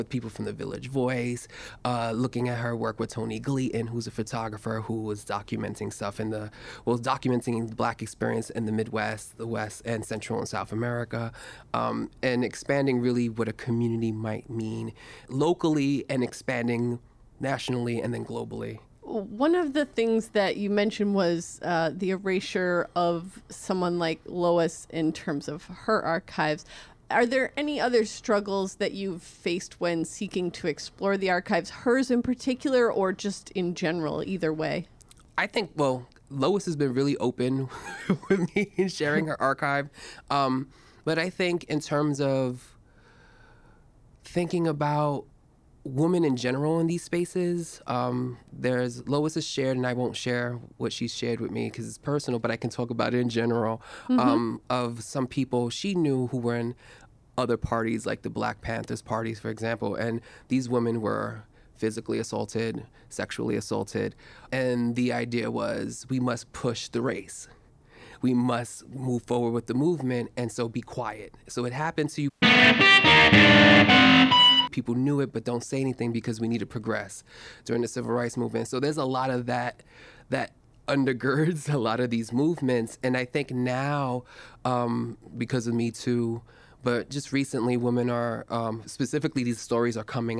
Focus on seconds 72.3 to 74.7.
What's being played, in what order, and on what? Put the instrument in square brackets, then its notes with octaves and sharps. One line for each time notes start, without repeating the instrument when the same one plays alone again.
[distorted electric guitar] A3 B3
G4
A#3 D#4
G#2 D4
C4 F#5
B5